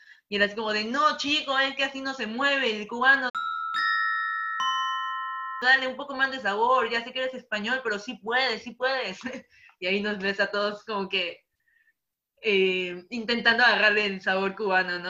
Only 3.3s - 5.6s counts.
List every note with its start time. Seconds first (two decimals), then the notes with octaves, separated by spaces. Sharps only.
3.35 E6 F6
3.74 E6 A6 A#6
4.60 C6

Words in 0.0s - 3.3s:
Y era así como de, no, chico, es que así no se mueve, el cubano,